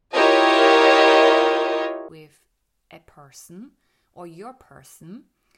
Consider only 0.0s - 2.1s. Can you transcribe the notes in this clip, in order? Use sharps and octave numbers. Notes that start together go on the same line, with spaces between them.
E4 F4 G4 A#4 C#5 D#5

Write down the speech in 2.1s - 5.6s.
with a person or your person